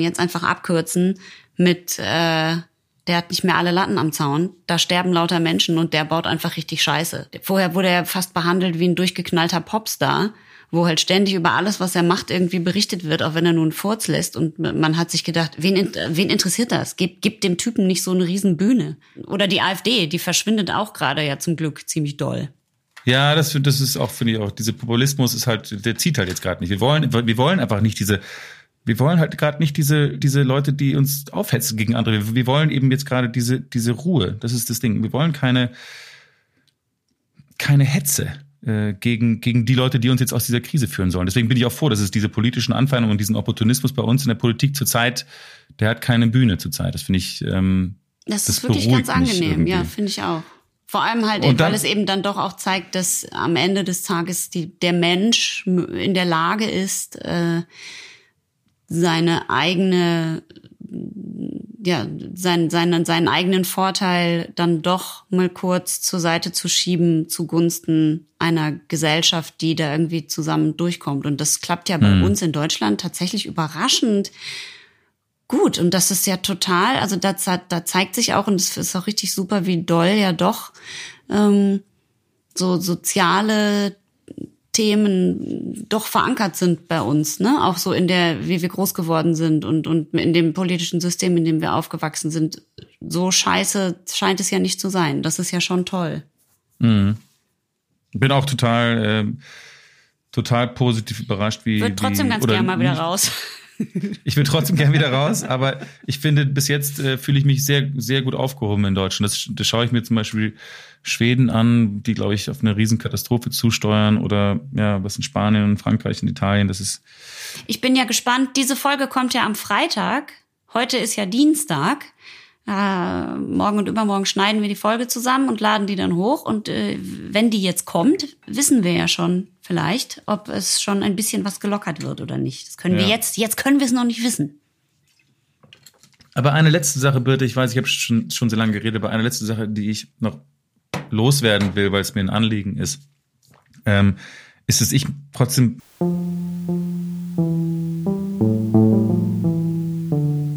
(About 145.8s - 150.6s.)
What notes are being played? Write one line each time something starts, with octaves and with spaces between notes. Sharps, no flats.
F3
F3
E3
G3
A2
A2
G3
F3
E3
D3